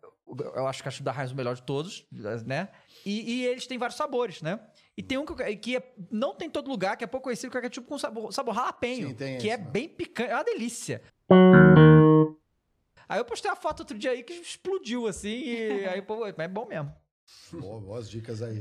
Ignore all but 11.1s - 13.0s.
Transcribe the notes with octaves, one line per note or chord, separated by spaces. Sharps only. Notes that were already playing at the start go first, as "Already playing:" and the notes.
F#3
D#2
D#3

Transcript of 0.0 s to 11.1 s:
eu acho o ketchup da Heinz o melhor de todos, né? E, e eles têm vários sabores, né? E tem um que, eu- que é- não tem em todo lugar, que é pouco conhecido, que é ketchup com sabor, sabor jalapeño. Sim, tem que é esse, né? bem picante, é uma delícia.